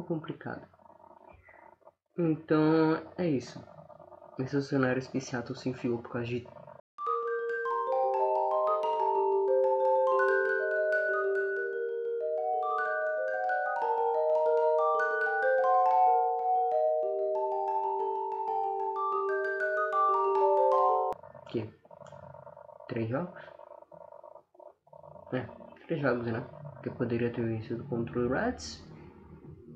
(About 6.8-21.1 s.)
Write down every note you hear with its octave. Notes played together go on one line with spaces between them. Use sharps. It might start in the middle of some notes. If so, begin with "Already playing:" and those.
D6
A#4 D#6
A#4 G6
A#4
G6
A#4
C6
G4 A#5
C5
G5
G4
A5
D#5
G5 A#5
D#5 C6
A4 D#6
A4 A#5
A#5
G4 A5
G4
G4
C5
C5 A5
C5
A5
C5
G4 C6
F#6
A4 G6
A4 F#6 G6
D#5
F#6
D#5
D5 F#6
G4
D#6
G4
G4 F#6
A#4 F#6
A#4
A#4
A#4
D#5
F#5
A4
D6
A4 D#6
F#6
D#5 G6
D#5
F#6
C5
G6
F#5
G6
D5 F#6
G5 D#6
A#5
A#4 A5
A#4 G5
D#5
D#5
A#5
A#4
D#5 A#5
G5 D6
A4 F#6
A4
G5 F#6
C5 G6
F#5
C6
F#5
A5
F#5
A#4
A#4
F#5
A#4
D#5
A#4
G4
D#5
G4 A5
G4 G5
G5 A5
G4 A#5
A4 A5
A4 A#5
G5 A5
A4 G5
G4 G5
G5 A5
G4 D6
G4 D#6
D#5 G6
A4 G6
D#5 F#6
A4 D#6
G5 D6
G4
A#5
G4
A5
D5
C5 A5
F#5 C6
A#5
A4